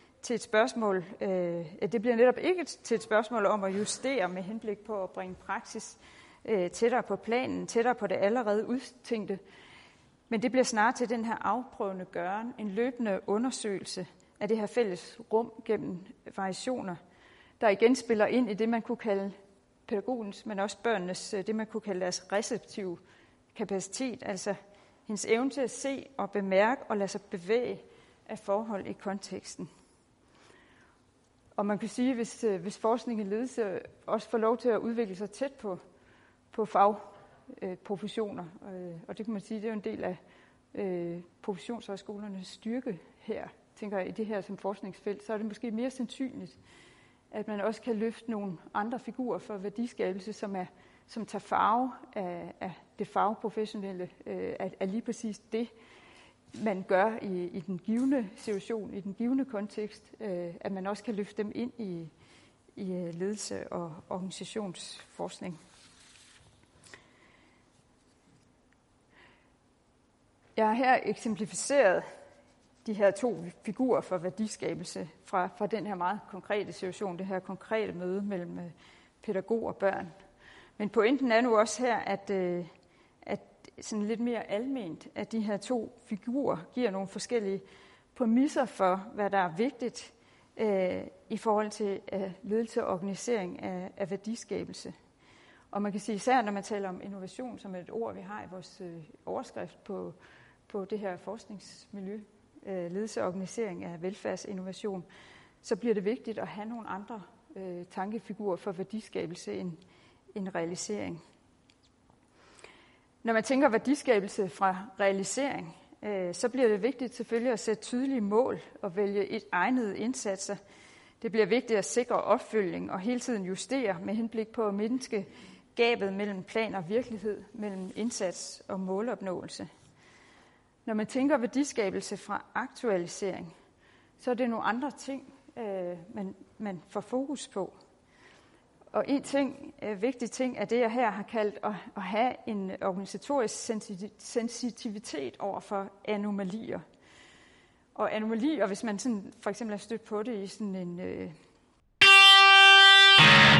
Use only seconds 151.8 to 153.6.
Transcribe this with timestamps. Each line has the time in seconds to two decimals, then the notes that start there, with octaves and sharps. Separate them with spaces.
152.02 G4
153.19 C#2 D#3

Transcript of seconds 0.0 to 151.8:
til et spørgsmål, øh, det bliver netop ikke til et spørgsmål om at justere med henblik på at bringe praksis øh, tættere på planen, tættere på det allerede udtænkte, men det bliver snarere til den her afprøvende gøren, en løbende undersøgelse af det her fælles rum gennem variationer, der igen spiller ind i det, man kunne kalde pædagogens, men også børnenes, øh, det man kunne kalde deres receptive kapacitet, altså hendes evne til at se og bemærke og lade sig bevæge af forhold i konteksten. Og man kan sige, hvis, øh, hvis forskning og ledelse også får lov til at udvikle sig tæt på, på fagprofessioner, øh, øh, og det kan man sige, det er jo en del af øh, professionshøjskolernes styrke her, tænker jeg, i det her som forskningsfelt, så er det måske mere sandsynligt, at man også kan løfte nogle andre figurer for værdiskabelse, som, er, som tager farve af, af det fagprofessionelle, øh, af, af lige præcis det, man gør i, i den givende situation, i den givende kontekst, øh, at man også kan løfte dem ind i, i øh, ledelse og organisationsforskning. Jeg har her eksemplificeret de her to figurer for værdiskabelse fra, fra den her meget konkrete situation, det her konkrete møde mellem øh, pædagog og børn. Men pointen er nu også her, at, øh, sådan lidt mere alment, at de her to figurer giver nogle forskellige præmisser for, hvad der er vigtigt øh, i forhold til øh, ledelse og organisering af, af værdiskabelse. Og man kan sige, især når man taler om innovation som et ord, vi har i vores øh, overskrift på, på det her forskningsmiljø, øh, ledelse og organisering af velfærdsinnovation, så bliver det vigtigt at have nogle andre øh, tankefigurer for værdiskabelse end, end realisering. Når man tænker værdiskabelse fra realisering, øh, så bliver det vigtigt selvfølgelig at sætte tydelige mål og vælge et egnet indsatser. Det bliver vigtigt at sikre opfølging og hele tiden justere med henblik på at mindske gabet mellem plan og virkelighed, mellem indsats og målopnåelse. Når man tænker værdiskabelse fra aktualisering, så er det nogle andre ting, øh, man, man får fokus på. Og en ting, øh, vigtig ting, er det, jeg her har kaldt at, at have en organisatorisk sensitivitet over for anomalier. Og anomalier, hvis man sådan, for eksempel har stødt på det i sådan en, øh,